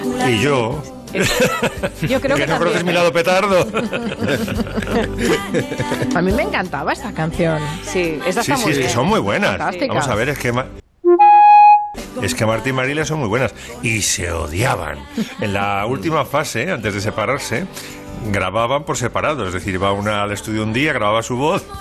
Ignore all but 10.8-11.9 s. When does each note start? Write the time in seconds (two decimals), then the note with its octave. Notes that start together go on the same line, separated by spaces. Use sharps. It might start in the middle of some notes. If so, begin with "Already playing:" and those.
11.05 F4
11.19 G#5